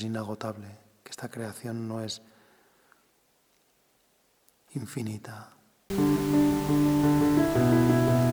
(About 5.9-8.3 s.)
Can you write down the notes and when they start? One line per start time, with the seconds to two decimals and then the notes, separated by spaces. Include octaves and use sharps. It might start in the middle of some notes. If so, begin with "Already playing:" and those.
Already playing: G3
5.98 D3
6.16 D3
6.33 D4
6.51 D3
6.68 D3
6.85 D4
7.03 D3
7.21 D3
7.37 E4
7.55 B2
7.72 E4
7.90 E4
8.08 B2